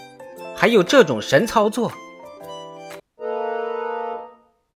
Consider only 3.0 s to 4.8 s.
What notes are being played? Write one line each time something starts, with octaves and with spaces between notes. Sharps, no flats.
A#3 A4 B4 D#5 A#5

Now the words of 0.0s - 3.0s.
还有这种神操作。